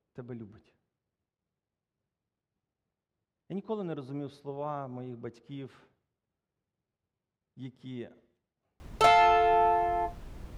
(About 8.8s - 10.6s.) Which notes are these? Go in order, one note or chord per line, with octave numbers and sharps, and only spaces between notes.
F4 A4